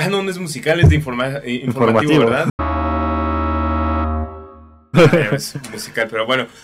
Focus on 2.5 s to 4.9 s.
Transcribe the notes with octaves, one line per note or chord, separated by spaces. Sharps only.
D#2 C#4 D#4 E4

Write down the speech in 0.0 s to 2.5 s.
Ah, no, no es musical, es de eh, informativo, ¿verdad?